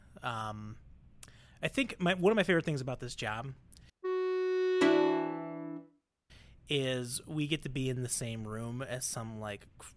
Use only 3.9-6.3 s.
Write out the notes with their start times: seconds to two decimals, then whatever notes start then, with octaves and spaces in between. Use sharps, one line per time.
4.04 F#4
4.81 E3 D4 E4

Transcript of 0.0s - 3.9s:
Um, I think my, one of my favorite things about this job